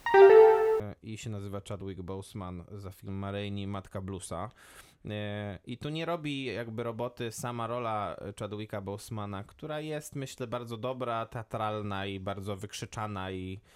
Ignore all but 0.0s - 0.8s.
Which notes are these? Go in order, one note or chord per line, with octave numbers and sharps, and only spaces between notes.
A#5
G4
F5
A4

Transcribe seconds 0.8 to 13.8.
i się nazywa Chadwick Boseman za film Marini Matka Bluesa. Yy, I tu nie robi jakby roboty sama rola Chadwicka Bosemana, która jest myślę bardzo dobra, teatralna i bardzo wykrzyczana i